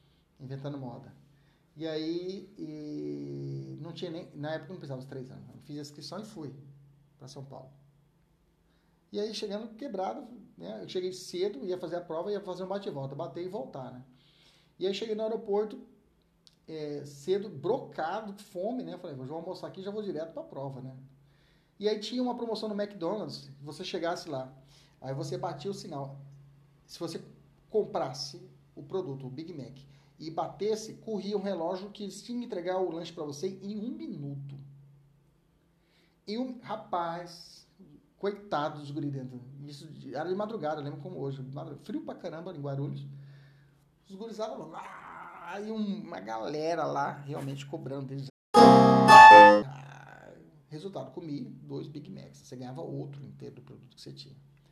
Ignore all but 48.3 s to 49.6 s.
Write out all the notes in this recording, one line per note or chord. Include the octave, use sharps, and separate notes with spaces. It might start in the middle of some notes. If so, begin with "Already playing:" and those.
C2 A#3 G#4
F#4 G#4 D#5 A5
G#2